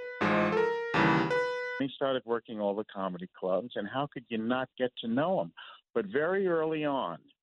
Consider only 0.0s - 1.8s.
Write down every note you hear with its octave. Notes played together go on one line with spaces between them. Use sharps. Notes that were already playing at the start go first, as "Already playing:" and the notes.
Already playing: B4
A1 G#2 F3 G#3
A4
A#4
D#2 C#3 E3 G3
B4